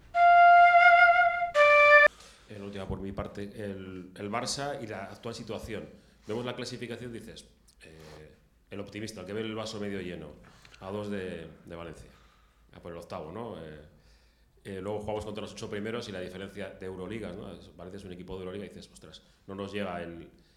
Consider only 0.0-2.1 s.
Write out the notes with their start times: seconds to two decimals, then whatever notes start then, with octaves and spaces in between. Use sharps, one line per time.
0.15 F5
1.55 D5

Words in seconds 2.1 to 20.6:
La última por mi parte, el, el, Barça y la actual situación. Vemos la clasificación, dices, eh, el optimista, el que ve el vaso medio lleno, a dos de, de Valencia, a por el octavo, ¿no? Eh, eh, luego jugamos contra los ocho primeros y la diferencia de Euroligas, ¿no? Valencia es un equipo de Euroliga y dices, ostras, no nos llega el,